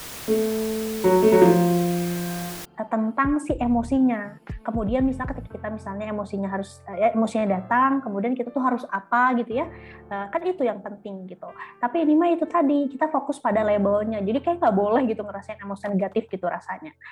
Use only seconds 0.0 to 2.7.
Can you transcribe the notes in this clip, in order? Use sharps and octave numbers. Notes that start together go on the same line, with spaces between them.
A3
F#3
A3
F#3
F3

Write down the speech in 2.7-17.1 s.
tentang si emosinya. Kemudian misalnya ketika kita misalnya emosinya harus uh, emosinya datang kemudian kita tuh harus apa gitu ya uh, kan itu yang penting gitu. Tapi ini mah itu tadi kita fokus pada labelnya. Jadi kayak nggak boleh gitu ngerasain emosi negatif gitu rasanya.